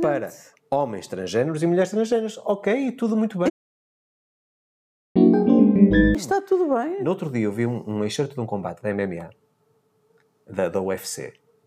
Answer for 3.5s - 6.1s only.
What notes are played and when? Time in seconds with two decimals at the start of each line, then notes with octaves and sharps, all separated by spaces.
5.16 F#3 A#3 D4 E4 F#4
5.33 G#4 G5
5.47 A#3 C#4 D4 C5
5.59 G#3
5.76 G3 G#3
5.90 G#1 D#4 B4 G#6 A6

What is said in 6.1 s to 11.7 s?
Está tudo bem. No outro dia eu vi um, um excerto de um combate da MMA, da, da UFC,